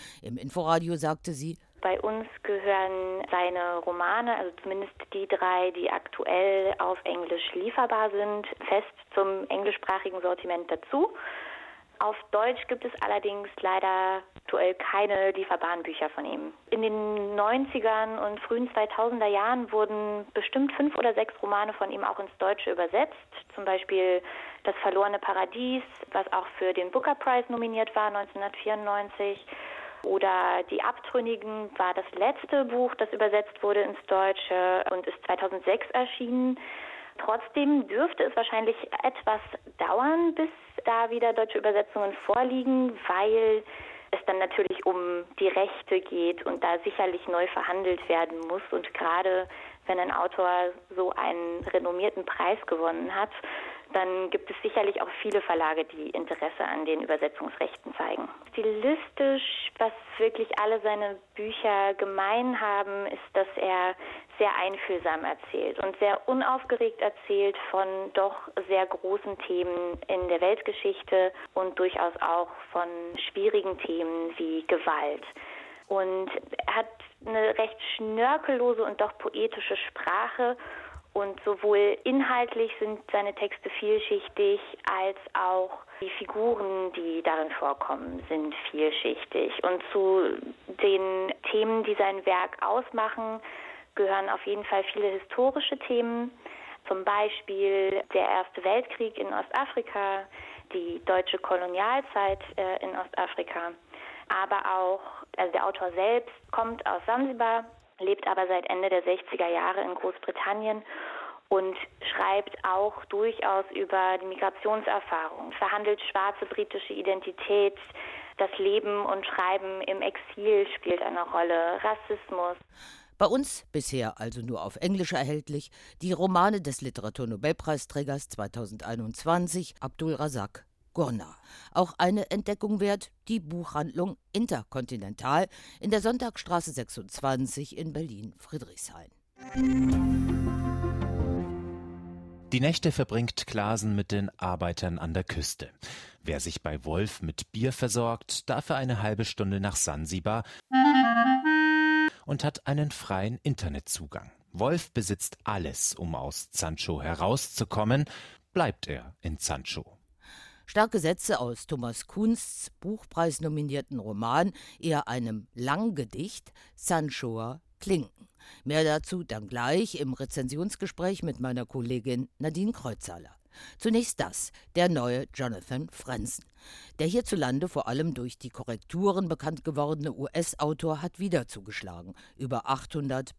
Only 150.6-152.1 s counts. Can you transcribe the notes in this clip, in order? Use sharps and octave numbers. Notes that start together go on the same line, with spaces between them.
C4
D4
C4
A#3
A#3
C4
D#4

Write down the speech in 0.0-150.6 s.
Im Inforadio sagte sie, bei uns gehören seine Romane, also zumindest die drei, die aktuell auf Englisch lieferbar sind, fest zum englischsprachigen Sortiment dazu. Auf Deutsch gibt es allerdings leider aktuell keine lieferbaren Bücher von ihm. In den 90ern und frühen 2000er Jahren wurden bestimmt fünf oder sechs Romane von ihm auch ins Deutsche übersetzt. Zum Beispiel Das verlorene Paradies, was auch für den Booker Prize nominiert war 1994. Oder Die Abtrünnigen war das letzte Buch, das übersetzt wurde ins Deutsche und ist 2006 erschienen. Trotzdem dürfte es wahrscheinlich etwas dauern, bis da wieder deutsche Übersetzungen vorliegen, weil es dann natürlich um die Rechte geht und da sicherlich neu verhandelt werden muss. Und gerade wenn ein Autor so einen renommierten Preis gewonnen hat, dann gibt es sicherlich auch viele Verlage, die Interesse an den Übersetzungsrechten zeigen. Stilistisch, was wirklich alle seine Bücher gemein haben, ist, dass er sehr einfühlsam erzählt und sehr unaufgeregt erzählt von doch sehr großen Themen in der Weltgeschichte und durchaus auch von schwierigen Themen wie Gewalt. Und er hat eine recht schnörkellose und doch poetische Sprache Und sowohl inhaltlich sind seine Texte vielschichtig, als auch die Figuren, die darin vorkommen, sind vielschichtig. Und zu den Themen, die sein Werk ausmachen, gehören auf jeden Fall viele historische Themen, zum Beispiel der Erste Weltkrieg in Ostafrika, die deutsche Kolonialzeit äh, in Ostafrika, aber auch, also der Autor selbst kommt aus Sansibar, lebt aber seit Ende der 60er Jahre in Großbritannien und schreibt auch durchaus über die Migrationserfahrung, verhandelt schwarze britische Identität, das Leben und Schreiben im Exil spielt eine Rolle, Rassismus. Bei uns bisher also nur auf Englisch erhältlich die Romane des Literaturnobelpreisträgers 2021 Abdul Razak Gurna. Auch eine Entdeckung wert, die Buchhandlung Interkontinental in der Sonntagstraße 26 in Berlin-Friedrichshain. Die Nächte verbringt Klasen mit den Arbeitern an der Küste. Wer sich bei Wolf mit Bier versorgt, darf er eine halbe Stunde nach Sansibar